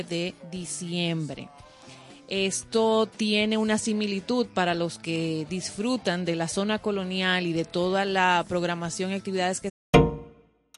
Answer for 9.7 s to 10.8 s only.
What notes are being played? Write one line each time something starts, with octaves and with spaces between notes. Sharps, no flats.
A1 D2 D3 A#3 F4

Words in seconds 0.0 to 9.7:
de diciembre. Esto tiene una similitud para los que disfrutan de la zona colonial y de toda la programación y actividades que